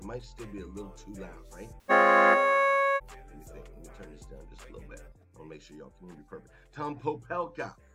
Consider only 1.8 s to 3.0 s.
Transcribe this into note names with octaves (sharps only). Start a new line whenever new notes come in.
G#3 C4 F4 C#5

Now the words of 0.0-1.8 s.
It might still be a little too loud, right?